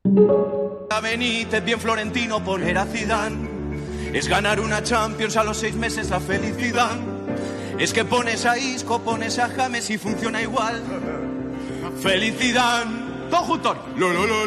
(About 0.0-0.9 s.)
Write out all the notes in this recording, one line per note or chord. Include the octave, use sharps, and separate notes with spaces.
G3
G#4
C#5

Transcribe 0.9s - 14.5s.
a Benítez bien Florentino, poner a Zidane. Es ganar una Champions a los seis meses la felicidad. Es que pones a Isco, pones a James y funciona igual. Felicidad. Todos juntos. Lo, lo, lo,